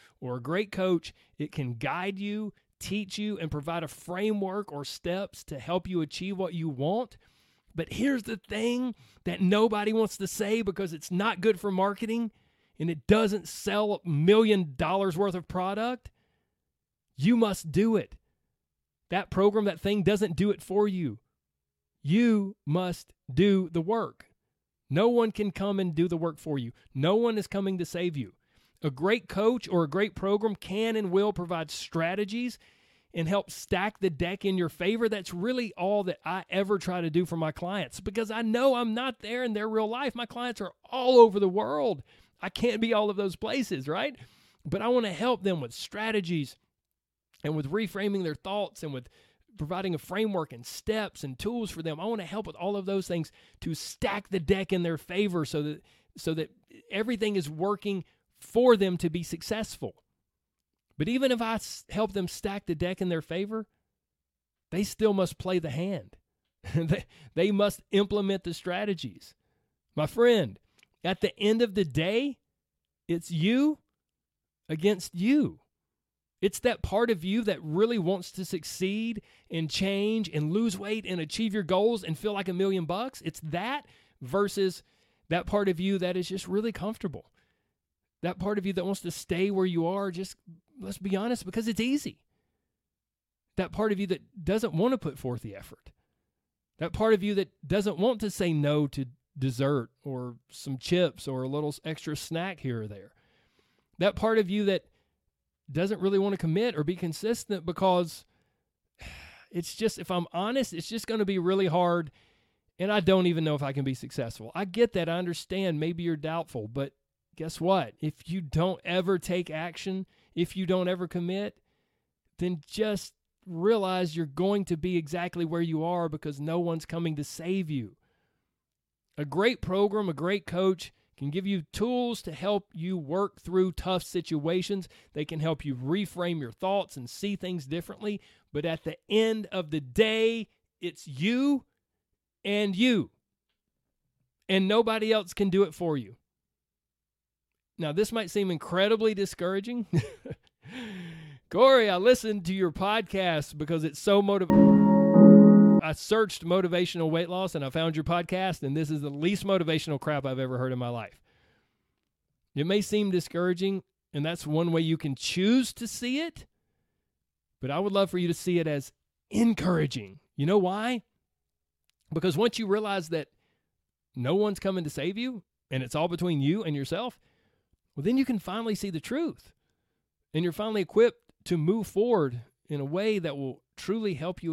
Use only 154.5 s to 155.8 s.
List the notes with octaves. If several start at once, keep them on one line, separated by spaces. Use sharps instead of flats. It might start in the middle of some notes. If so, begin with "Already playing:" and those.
Already playing: E3 G#3 C#4 A#5
E3 G#3 C#4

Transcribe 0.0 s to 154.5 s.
or a great coach, it can guide you, teach you, and provide a framework or steps to help you achieve what you want. But here's the thing that nobody wants to say because it's not good for marketing and it doesn't sell a million dollars worth of product. You must do it. That program, that thing doesn't do it for you. You must do the work. No one can come and do the work for you. No one is coming to save you. A great coach or a great program can and will provide strategies and help stack the deck in your favor. That's really all that I ever try to do for my clients because I know I'm not there in their real life. My clients are all over the world. I can't be all of those places, right? But I want to help them with strategies and with reframing their thoughts and with providing a framework and steps and tools for them. I want to help with all of those things to stack the deck in their favor so that so that everything is working for them to be successful. But even if I help them stack the deck in their favor, they still must play the hand. they, they must implement the strategies. My friend, at the end of the day, it's you against you. It's that part of you that really wants to succeed and change and lose weight and achieve your goals and feel like a million bucks. It's that versus that part of you that is just really comfortable. That part of you that wants to stay where you are, just let's be honest, because it's easy. That part of you that doesn't want to put forth the effort. That part of you that doesn't want to say no to dessert or some chips or a little extra snack here or there. That part of you that doesn't really want to commit or be consistent because it's just, if I'm honest, it's just going to be really hard. And I don't even know if I can be successful. I get that. I understand. Maybe you're doubtful. But guess what? If you don't ever take action, if you don't ever commit, then just realize you're going to be exactly where you are because no one's coming to save you. A great program, a great coach can give you tools to help you work through tough situations. They can help you reframe your thoughts and see things differently. But at the end of the day, it's you and you. And nobody else can do it for you. Now, this might seem incredibly discouraging. Corey, I listened to your podcast because it's so motiv.